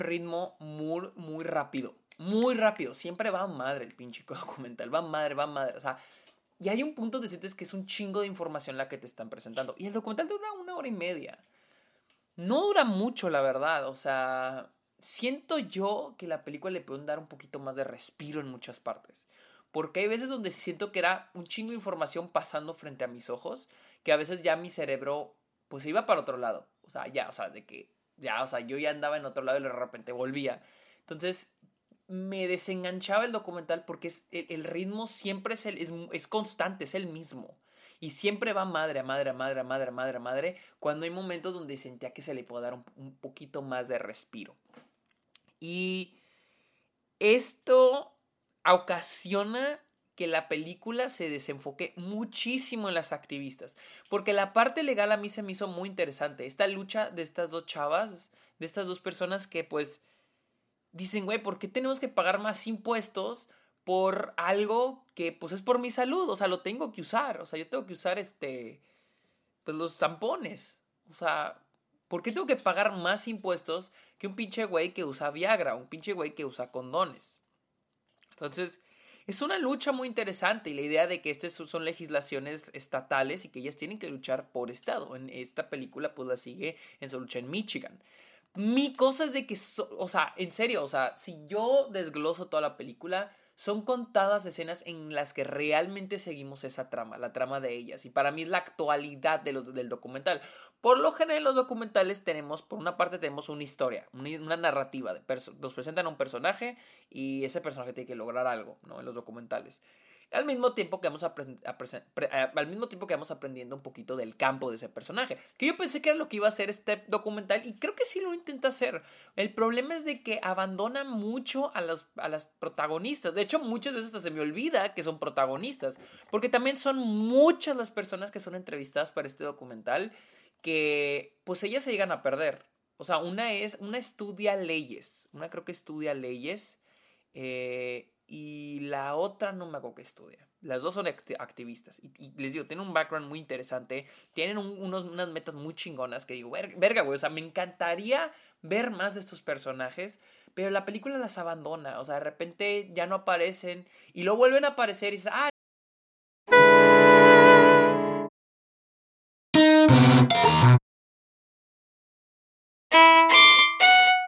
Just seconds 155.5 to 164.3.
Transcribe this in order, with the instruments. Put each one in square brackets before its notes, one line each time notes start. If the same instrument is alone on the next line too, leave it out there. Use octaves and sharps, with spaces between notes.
[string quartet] D3 G#3 E4 [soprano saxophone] B4
[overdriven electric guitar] D#4
C3 B3
A4 F5
D#2 A#5
B2
[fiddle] E4
C6 D6
F#5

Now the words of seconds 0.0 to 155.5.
ritmo muy, muy rápido. Muy rápido. Siempre va madre el pinche documental. Va madre, va madre. O sea, y hay un punto de sientes que es un chingo de información la que te están presentando. Y el documental dura una hora y media. No dura mucho, la verdad. O sea, siento yo que la película le pueden dar un poquito más de respiro en muchas partes. Porque hay veces donde siento que era un chingo de información pasando frente a mis ojos, que a veces ya mi cerebro pues se iba para otro lado. O sea, ya, o sea, de que ya, o sea, yo ya andaba en otro lado y de repente volvía. Entonces, me desenganchaba el documental porque es, el, ritmo siempre es, el, es, constante, es el mismo. Y siempre va madre a madre, a madre, a madre, a madre, a madre, cuando hay momentos donde sentía que se le puede dar un, un poquito más de respiro. Y esto ocasiona que la película se desenfoque muchísimo en las activistas. Porque la parte legal a mí se me hizo muy interesante. Esta lucha de estas dos chavas, de estas dos personas que pues dicen, güey, ¿por qué tenemos que pagar más impuestos por algo que pues es por mi salud? O sea, lo tengo que usar. O sea, yo tengo que usar este, pues los tampones. O sea, ¿por qué tengo que pagar más impuestos que un pinche güey que usa Viagra, un pinche güey que usa condones? Entonces, es una lucha muy interesante y la idea de que estas son legislaciones estatales y que ellas tienen que luchar por estado. En esta película pues la sigue en su lucha en Michigan. Mi cosa es de que, o sea, en serio, o sea, si yo desgloso toda la película, son contadas escenas en las que realmente seguimos esa trama, la trama de ellas. Y para mí es la actualidad de del documental. Por lo general, los documentales tenemos, por una parte, tenemos una historia, una, narrativa. De nos presentan a un personaje y ese personaje tiene que lograr algo, ¿no? En los documentales al mismo tiempo que vamos, al mismo tiempo que vamos aprendiendo un poquito del campo de ese personaje. Que yo pensé que era lo que iba a hacer este documental y creo que sí lo intenta hacer. El problema es de que abandona mucho a, los, a las protagonistas. De hecho, muchas veces se me olvida que son protagonistas. Porque también son muchas las personas que son entrevistadas para este documental que pues ellas se llegan a perder. O sea, una es, una estudia leyes. Una creo que estudia leyes. Eh, y la otra no me acuerdo que estudia. Las dos son activistas. Y, les digo, tienen un background muy interesante. Tienen unos, unas metas muy chingonas que digo, verga, güey. O sea, me encantaría ver más de estos personajes. Pero la película las abandona. O sea, de repente ya no aparecen. Y luego vuelven a aparecer y dices, ah,